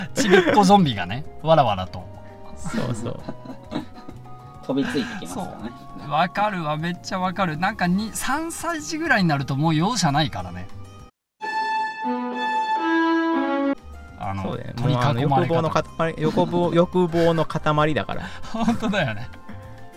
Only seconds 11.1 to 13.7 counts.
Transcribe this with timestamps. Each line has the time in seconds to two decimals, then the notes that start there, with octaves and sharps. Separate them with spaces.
11.41 A5
12.03 B3
12.36 A5
12.82 E4
13.34 C#4